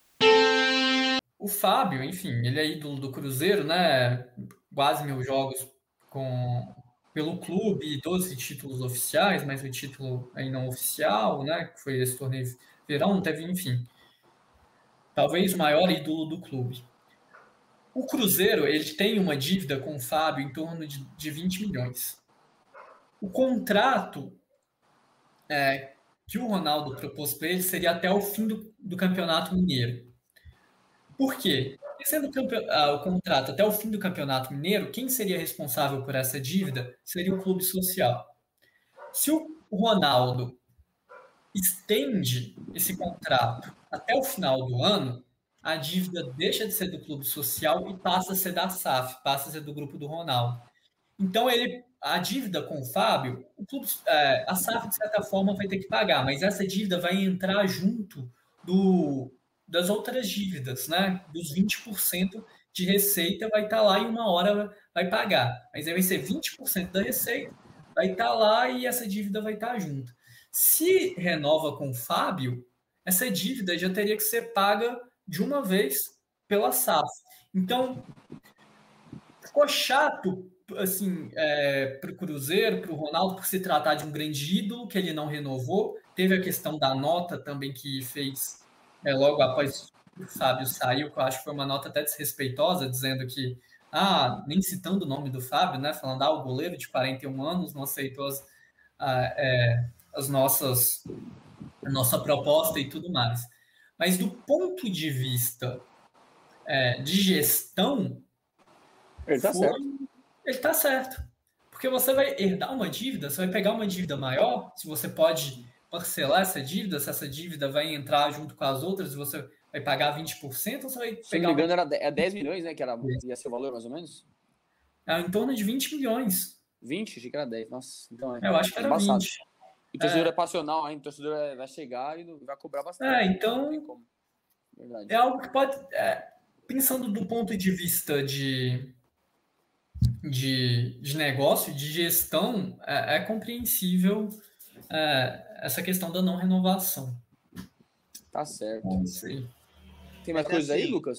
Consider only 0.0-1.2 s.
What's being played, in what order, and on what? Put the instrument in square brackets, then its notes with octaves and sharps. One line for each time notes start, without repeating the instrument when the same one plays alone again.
[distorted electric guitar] C4 [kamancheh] A4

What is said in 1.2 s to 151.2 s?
o Fábio, enfim, ele é ídolo do Cruzeiro, né? Quase mil jogos com, pelo clube, 12 títulos oficiais, mas o título aí não oficial, né? Que foi esse torneio verão, teve, enfim. Talvez o maior ídolo do clube. O Cruzeiro, ele tem uma dívida com o Fábio em torno de, de 20 milhões. O contrato é, que o Ronaldo propôs para ele seria até o fim do, do Campeonato Mineiro. Por quê? Sendo ah, o contrato até o fim do Campeonato Mineiro, quem seria responsável por essa dívida seria o clube social. Se o Ronaldo estende esse contrato até o final do ano, a dívida deixa de ser do clube social e passa a ser da SAF, passa a ser do grupo do Ronaldo. Então ele, a dívida com o Fábio, o clube, é, a SAF de certa forma vai ter que pagar, mas essa dívida vai entrar junto do das outras dívidas, né? Dos 20% de receita vai estar tá lá e uma hora vai pagar. Mas aí vai ser 20% da receita, vai estar tá lá e essa dívida vai estar tá junto. Se renova com o Fábio, essa dívida já teria que ser paga de uma vez pela SAF. Então, ficou chato assim, é, para o Cruzeiro, para o Ronaldo, por se tratar de um grande ídolo que ele não renovou. Teve a questão da nota também que fez é, logo após o Fábio saiu, que eu acho que foi uma nota até desrespeitosa, dizendo que, ah, nem citando o nome do Fábio, né, falando, ah, o goleiro de 41 anos não aceitou as, ah, é, as nossas, a nossa proposta e tudo mais. Mas do ponto de vista é, de gestão, ele está certo. Ele está certo. Porque você vai herdar uma dívida, você vai pegar uma dívida maior, se você pode parcelar essa dívida, se essa dívida vai entrar junto com as outras e você vai pagar 20%, ou você vai pegar. Se não me engano, era 10 é milhões, né? Que era, ia ser o valor mais ou menos? É, em torno de 20 milhões. 20? Achei que era 10. Nossa, então é. Eu acho que era embaçado. 20. E o torcedor é, é passional ainda, o torcedor vai chegar e vai cobrar bastante. É, então. É algo que pode. É, pensando do ponto de vista de, de, de negócio, de gestão, é, é compreensível é, essa questão da não renovação. Tá certo. Sim. Tem mais coisa assim, aí, Lucas?